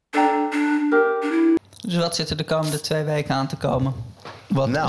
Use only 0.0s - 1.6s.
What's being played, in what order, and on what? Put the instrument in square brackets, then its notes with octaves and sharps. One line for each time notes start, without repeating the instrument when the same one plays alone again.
[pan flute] D4 [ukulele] A4 D5 G5 A#5
[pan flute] D4
[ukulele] G4 A#4 E5
[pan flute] D4
E4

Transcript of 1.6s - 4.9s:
Dus wat zit er de komende twee weken aan te komen? Wat Nou.